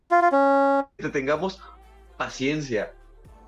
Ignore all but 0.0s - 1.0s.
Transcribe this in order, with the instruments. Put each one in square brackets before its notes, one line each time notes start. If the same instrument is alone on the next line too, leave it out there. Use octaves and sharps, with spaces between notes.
[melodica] F4
F4
C#4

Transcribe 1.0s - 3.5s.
te tengamos paciencia.